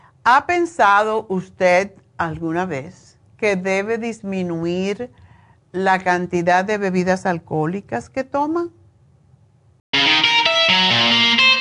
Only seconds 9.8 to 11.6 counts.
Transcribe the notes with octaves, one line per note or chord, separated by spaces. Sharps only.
C#3
D#3
A#4
E5
F#3
A#2
A#3
C5